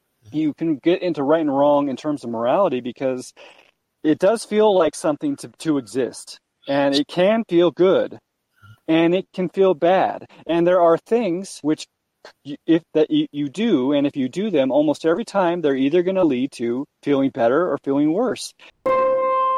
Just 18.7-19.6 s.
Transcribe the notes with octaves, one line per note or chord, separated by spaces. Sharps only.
C5 C6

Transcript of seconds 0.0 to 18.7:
you can get into right and wrong in terms of morality because it does feel like something to, to exist. And it can feel good. And it can feel bad. And there are things which you- if that you, you do and if you do them almost every time they're either going to lead to feeling better or feeling worse